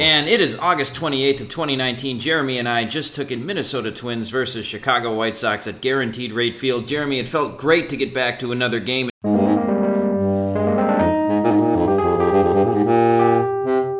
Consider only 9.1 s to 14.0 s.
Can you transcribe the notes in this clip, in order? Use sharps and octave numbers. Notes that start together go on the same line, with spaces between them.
G#2 G#3
G2 A#3
G#2 C4
A#3
G3
G3
G2
G#3
A#3
C4
D4
F2 D#4
G#2
A#2
G#2
A#2
F2
G2 G4
F2 G#4
F2 G4
G2
F2
G2
A#2
G#2
A#2
G4
C3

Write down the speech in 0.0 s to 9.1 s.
And it is August 28th of 2019. Jeremy and I just took in Minnesota Twins versus Chicago White Sox at Guaranteed Rate Field. Jeremy, it felt great to get back to another game.